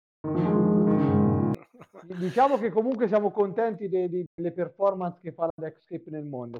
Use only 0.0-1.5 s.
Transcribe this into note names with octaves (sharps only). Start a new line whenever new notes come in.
D#3
F3
G#3
F3
G#3
F3
D#3
C#3
G#2
A#2
G#2
A#2